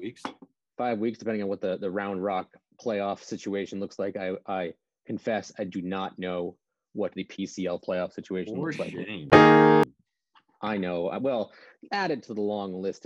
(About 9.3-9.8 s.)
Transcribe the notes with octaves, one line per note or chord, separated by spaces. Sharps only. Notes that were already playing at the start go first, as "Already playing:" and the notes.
D#3 A#3 D#4 G#4